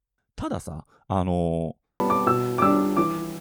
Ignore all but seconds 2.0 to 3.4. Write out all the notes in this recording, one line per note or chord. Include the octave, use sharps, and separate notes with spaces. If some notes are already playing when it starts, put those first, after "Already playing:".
Already playing: G3 B3 A5 B5
D6
B2 E6
D6
G3 D4 E6
E3 D6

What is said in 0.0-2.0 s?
たださ、あのー